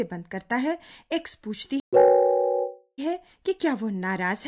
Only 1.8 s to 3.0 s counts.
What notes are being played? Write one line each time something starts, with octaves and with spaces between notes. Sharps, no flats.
F#4 A#4 B4 C#5 G5 G#5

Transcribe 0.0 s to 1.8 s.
बंद करता है एक्स पूछती